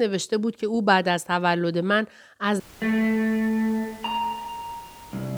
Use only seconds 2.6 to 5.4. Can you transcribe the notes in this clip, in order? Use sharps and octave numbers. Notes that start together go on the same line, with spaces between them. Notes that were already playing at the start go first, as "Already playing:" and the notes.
A3
A#5
C2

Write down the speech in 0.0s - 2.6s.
نوشته بود که او بعد از تولد من از